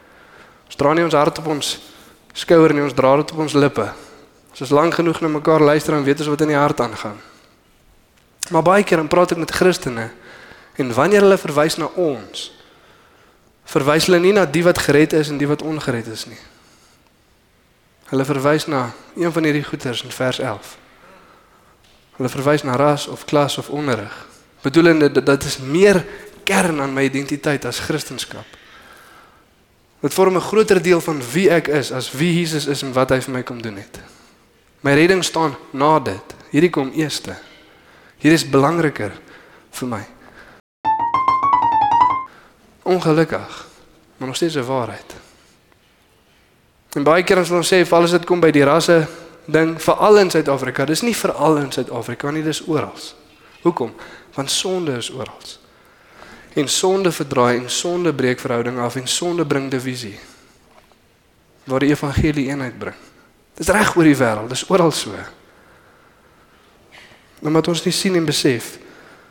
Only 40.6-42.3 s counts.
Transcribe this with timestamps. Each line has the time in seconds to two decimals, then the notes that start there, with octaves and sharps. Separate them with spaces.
40.85 A5
40.99 A#5
41.14 C6
41.28 C6
41.43 C#6
41.53 B5
41.62 A#5
41.72 A5
41.81 G#5
41.91 A#5
42.01 B5
42.10 C6